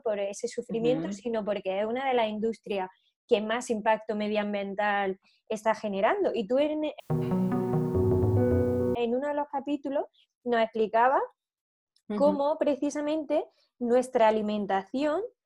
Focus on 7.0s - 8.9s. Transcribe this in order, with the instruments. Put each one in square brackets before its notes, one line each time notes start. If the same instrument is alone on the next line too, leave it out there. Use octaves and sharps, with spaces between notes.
[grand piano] B2 [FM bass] D#3
[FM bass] F#3
[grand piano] F#3 [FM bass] B3
[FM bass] D#3
[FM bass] F#2 [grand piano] B2
[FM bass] G#2
F#2
G#2
[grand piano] B3
[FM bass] F#2
[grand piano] F#3